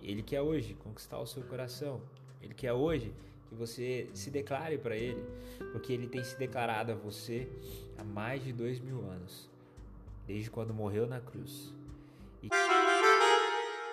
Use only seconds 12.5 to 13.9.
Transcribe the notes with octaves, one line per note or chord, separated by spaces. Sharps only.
F4 G4
E4 F#4
F4 G4
G4 A4
G#4 A#4